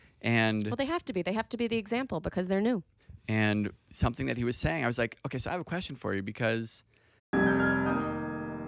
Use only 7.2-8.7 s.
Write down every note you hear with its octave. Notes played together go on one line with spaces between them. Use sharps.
F1 F2 C3 G3 G#6
G6
F6 G#6
D#3 A#3 D#6 G6